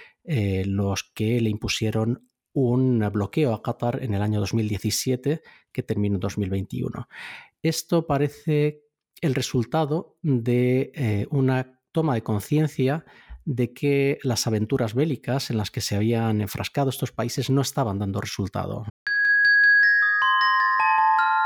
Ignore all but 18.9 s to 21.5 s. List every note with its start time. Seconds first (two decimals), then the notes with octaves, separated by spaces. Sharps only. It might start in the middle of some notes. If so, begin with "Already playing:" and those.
19.07 G#6
19.25 G#6
19.45 G#6
19.64 G#6
19.83 A#6
20.02 D#6
20.22 C6
20.41 A#6
20.60 A6
20.80 A5
20.98 A5
21.19 F6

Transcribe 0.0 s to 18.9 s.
eh, los que le impusieron un bloqueo a Qatar en el año 2017 que terminó en 2021. Esto parece el resultado de eh, una toma de conciencia de que las aventuras bélicas en las que se habían enfrascado estos países no estaban dando resultado.